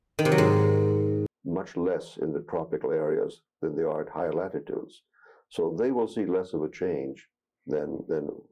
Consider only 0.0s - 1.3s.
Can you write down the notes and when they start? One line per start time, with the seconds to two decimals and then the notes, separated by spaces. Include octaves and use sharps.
0.19 D#3
0.25 C3
0.32 F#3
0.38 G#2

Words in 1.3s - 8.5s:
much less in the tropical areas than they are at higher latitudes. So they will see less of a change than than